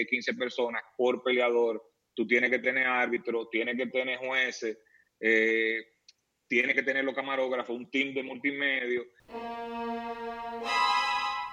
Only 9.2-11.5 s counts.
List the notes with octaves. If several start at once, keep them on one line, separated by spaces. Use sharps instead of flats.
A#3
G#5 B5 C6 D#6 E6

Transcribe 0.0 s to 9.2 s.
y 15 personas por peleador, tú tienes que tener árbitro, tienes que tener jueces, eh, tiene que tener los camarógrafos, un team de multimedia.